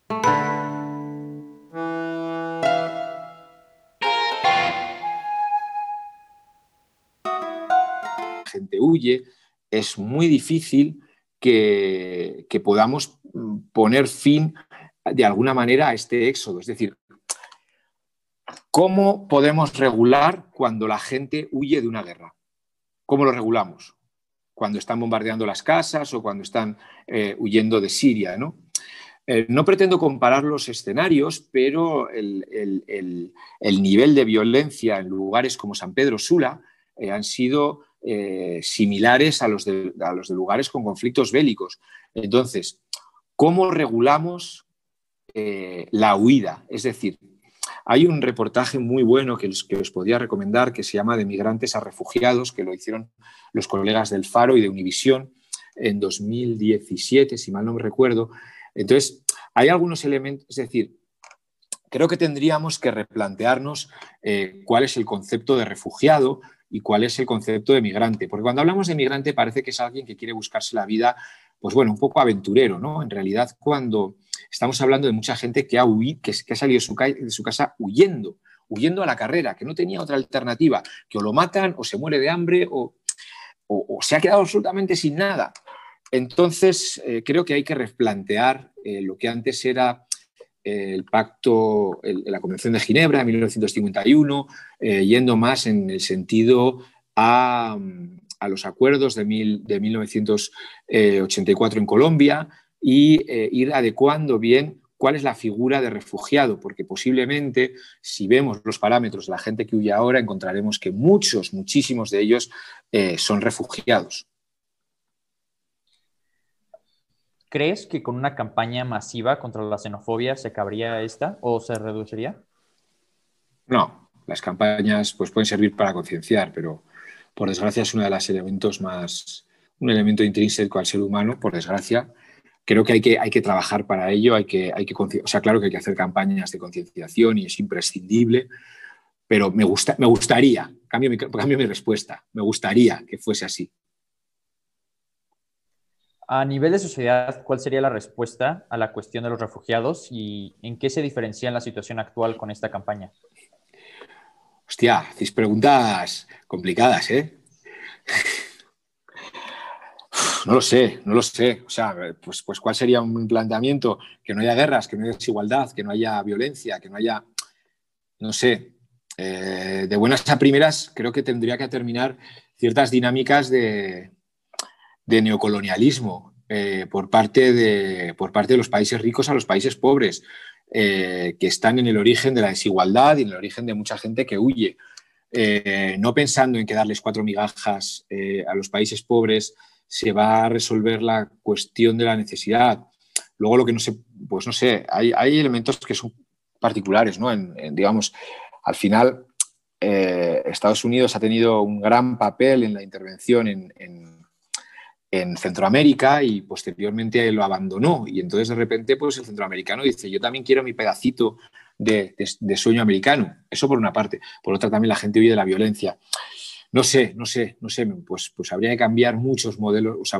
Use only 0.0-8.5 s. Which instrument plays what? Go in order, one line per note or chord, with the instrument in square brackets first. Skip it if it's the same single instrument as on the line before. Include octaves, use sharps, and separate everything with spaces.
[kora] A3
[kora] D3 A4 B4 [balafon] B5
[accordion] E3
[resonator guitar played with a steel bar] E5 F5
[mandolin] F4 G#4 C5 [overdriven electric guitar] A#4
[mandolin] A4 C5 D#5
[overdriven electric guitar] E2 F4 [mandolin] B4 G5 C#6
[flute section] G#5
[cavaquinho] F#4 E5 D#6
E4
F4 F5 F#5
F5 A#5
F4 A4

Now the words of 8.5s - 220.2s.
gente huye, es muy difícil que, que podamos poner fin de alguna manera a este éxodo. Es decir, ¿cómo podemos regular cuando la gente huye de una guerra? ¿Cómo lo regulamos? Cuando están bombardeando las casas o cuando están eh, huyendo de Siria, ¿no? eh, no pretendo comparar los escenarios, pero el, nivel de violencia en lugares como San Pedro Sula eh, han sido similares a los de lugares con conflictos bélicos. Entonces, ¿cómo regulamos la huida? Es decir, hay un reportaje muy bueno que, que os podía recomendar que se llama De migrantes a refugiados, que lo hicieron los colegas del Faro y de Univisión en 2017, si mal no me recuerdo. Entonces, hay algunos elementos, es decir, creo que tendríamos que replantearnos eh, cuál es el concepto de refugiado y cuál es el concepto de migrante. Porque cuando hablamos de migrante parece que es alguien que quiere buscarse la vida, pues bueno, un poco aventurero, ¿no? En realidad, cuando estamos hablando de mucha gente que ha, salido de su, casa huyendo, huyendo a la carrera, que no tenía otra alternativa, que o lo matan o se muere de hambre o, se ha quedado absolutamente sin nada. Entonces, eh, creo que hay que replantear eh, lo que antes era eh, el pacto, la Convención de Ginebra de 1951, yendo más en el sentido a, los acuerdos de, 1984 en Colombia y ir adecuando bien cuál es la figura de refugiado, porque posiblemente si vemos los parámetros de la gente que huye ahora, encontraremos que muchos, muchísimos de ellos son refugiados. ¿Crees que con una campaña masiva contra la xenofobia se cabría esta o se reduciría? No, las campañas pues, pueden servir para concienciar, pero por desgracia es uno de los elementos más, un elemento intrínseco al ser humano, por desgracia. Creo que hay que, hay que trabajar para ello, hay que, hay que, o sea, claro que hay que hacer campañas de concienciación y es imprescindible, pero me, gusta, me gustaría, cambio cambio mi respuesta, me gustaría que fuese así. A nivel de sociedad, ¿cuál sería la respuesta a la cuestión de los refugiados y en qué se diferencia la situación actual con esta campaña? Hostia, hacéis preguntas complicadas, ¿eh? No lo sé, no lo sé. O sea, pues, pues ¿cuál sería un planteamiento? Que no haya guerras, que no haya desigualdad, que no haya violencia, que no haya, no sé. Eh, de buenas a primeras, creo que tendría que terminar ciertas dinámicas de, neocolonialismo eh, por, parte de, por parte de los países ricos a los países pobres, eh, que están en el origen de la desigualdad y en el origen de mucha gente que huye. Eh, no pensando en que darles cuatro migajas a los países pobres se va a resolver la cuestión de la necesidad. Luego lo que no sé, pues no sé, hay, elementos que son particulares, ¿no? En, digamos, al final Estados Unidos ha tenido un gran papel en la intervención en en Centroamérica y posteriormente lo abandonó. Y entonces de repente pues el centroamericano dice, yo también quiero mi pedacito de, sueño americano. Eso por una parte. Por otra también la gente huye de la violencia. No sé, no sé, no sé, pues, pues habría que cambiar muchos modelos, o sea,